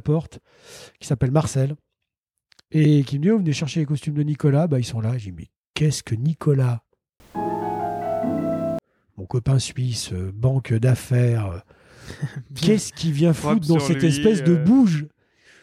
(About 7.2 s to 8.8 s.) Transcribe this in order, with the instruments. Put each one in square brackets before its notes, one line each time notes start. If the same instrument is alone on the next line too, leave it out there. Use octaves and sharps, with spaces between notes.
[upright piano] A2 F3 G#3 G#5
A5
F#5 G#5
F5 G5
E5 F#5
G2 E3 A3 C4 E5
E5
E5